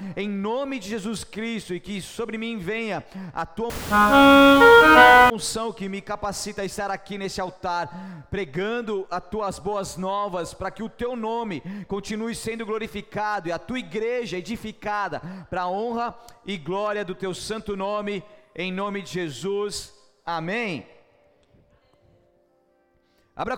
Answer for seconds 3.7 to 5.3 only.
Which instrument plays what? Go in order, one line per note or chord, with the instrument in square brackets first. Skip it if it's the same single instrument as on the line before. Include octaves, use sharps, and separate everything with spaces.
[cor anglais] G#3
C#4
A#4
D#4
B3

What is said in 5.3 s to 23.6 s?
unção que me capacita a estar aqui nesse altar, pregando as tuas boas novas, para que o teu nome continue sendo glorificado e a tua igreja edificada para a honra e glória do teu santo nome, em nome de Jesus. Amém. Abra